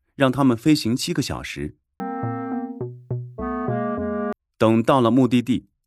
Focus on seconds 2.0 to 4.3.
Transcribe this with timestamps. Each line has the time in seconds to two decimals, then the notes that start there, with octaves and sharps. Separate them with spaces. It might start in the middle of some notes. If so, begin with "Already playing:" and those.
Already playing: G3 A#3 C4
2.23 A#2
2.52 B3
2.81 B2
3.11 B2
3.39 C2 A3 B3
3.68 B2 G#3 A#3
3.97 F2 G#3 A#3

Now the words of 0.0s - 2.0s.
让它们飞行七个小时，